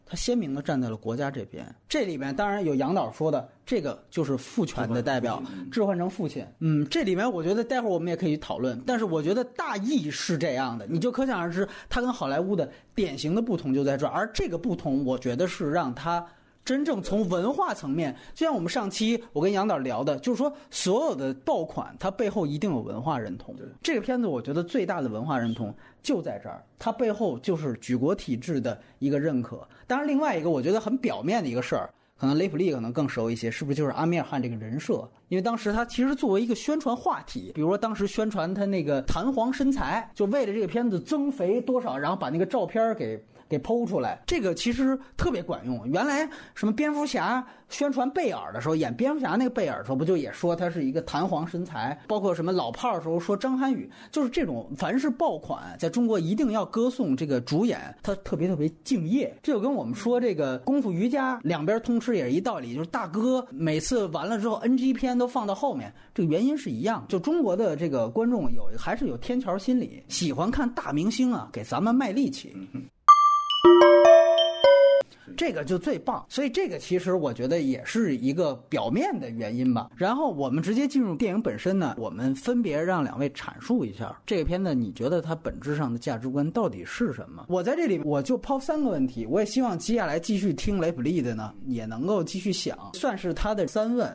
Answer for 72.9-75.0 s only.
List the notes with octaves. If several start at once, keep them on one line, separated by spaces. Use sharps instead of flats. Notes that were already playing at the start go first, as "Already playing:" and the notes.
D6
F#7
F4
D5
E5
G7
C#5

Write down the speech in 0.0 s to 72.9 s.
他鲜明的站在了国家这边，这里面当然有杨导说的，这个就是父权的代表，置换成父亲。嗯，这里面我觉得待会儿我们也可以讨论，但是我觉得大意是这样的，你就可想而知，他跟好莱坞的典型的不同就在这儿，而这个不同，我觉得是让他。真正从文化层面，就像我们上期我跟杨导聊的，就是说所有的爆款它背后一定有文化认同。这个片子我觉得最大的文化认同就在这儿，它背后就是举国体制的一个认可。当然，另外一个我觉得很表面的一个事儿，可能雷普利可能更熟一些，是不是就是阿米尔汗这个人设？因为当时他其实作为一个宣传话题，比如说当时宣传他那个弹簧身材，就为了这个片子增肥多少，然后把那个照片给。给剖出来，这个其实特别管用。原来什么蝙蝠侠宣传贝尔的时候，演蝙蝠侠那个贝尔的时候，不就也说他是一个弹簧身材？包括什么老炮儿的时候说张涵予，就是这种凡是爆款，在中国一定要歌颂这个主演，他特别特别敬业。这就跟我们说这个功夫瑜伽两边通吃也是一道理，就是大哥每次完了之后 NG 片都放到后面，这个原因是一样。就中国的这个观众有还是有天桥心理，喜欢看大明星啊给咱们卖力气。